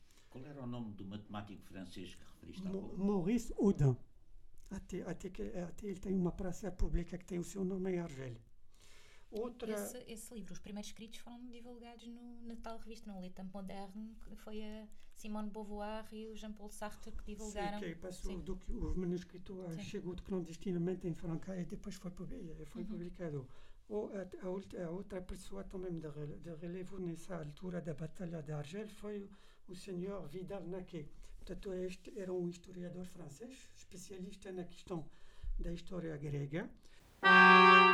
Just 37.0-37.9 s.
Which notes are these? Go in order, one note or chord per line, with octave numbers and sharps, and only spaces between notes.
F#3 G4